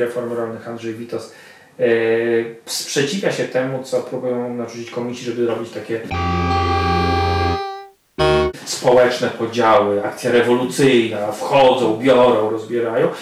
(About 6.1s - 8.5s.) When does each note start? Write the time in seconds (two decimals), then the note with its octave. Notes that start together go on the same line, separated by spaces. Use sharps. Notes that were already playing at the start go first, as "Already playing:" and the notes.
6.11 F2 G#4 G5
6.50 G4
8.19 D2 D#3 F#4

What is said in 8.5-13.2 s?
społeczne podziały, akcja rewolucyjna, wchodzą, biorą, rozbierają.